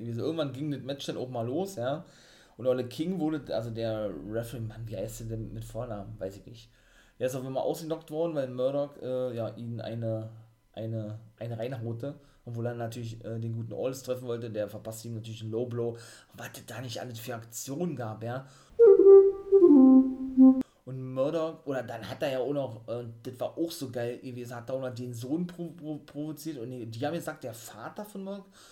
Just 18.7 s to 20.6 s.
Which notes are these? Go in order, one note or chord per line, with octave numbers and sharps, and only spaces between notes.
A#4
G4
F4
G4
G4
F4
D4
C4
C4